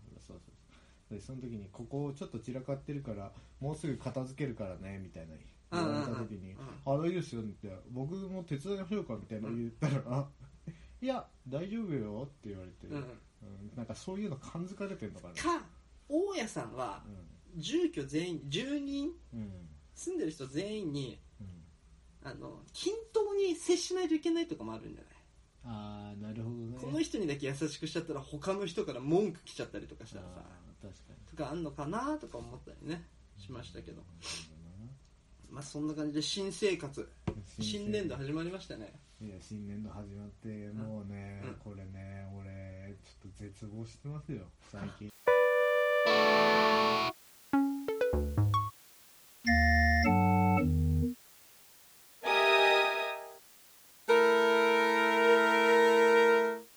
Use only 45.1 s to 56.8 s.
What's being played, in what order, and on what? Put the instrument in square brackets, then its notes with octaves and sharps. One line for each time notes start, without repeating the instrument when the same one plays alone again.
[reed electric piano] B4 [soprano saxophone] D5
[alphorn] A3 [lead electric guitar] E4 F#4
[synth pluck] C#4
A4
B4
D2
G#2
C#6
[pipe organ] D#2 F5 A6 A#6
G2 F#3 A4 F#5 A5
E2 D#3
[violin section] G4 A#4 D#5 E5 G#5 D#6
[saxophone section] A3 E4 A#4